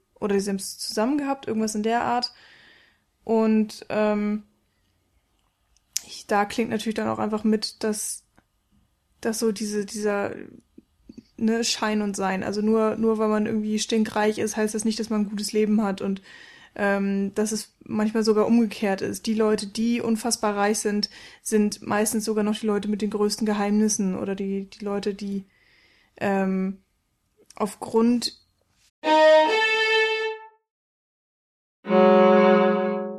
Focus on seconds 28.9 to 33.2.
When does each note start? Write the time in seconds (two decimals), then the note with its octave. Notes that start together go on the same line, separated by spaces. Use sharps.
29.05 D#4
29.47 A4
31.86 F#3 G#3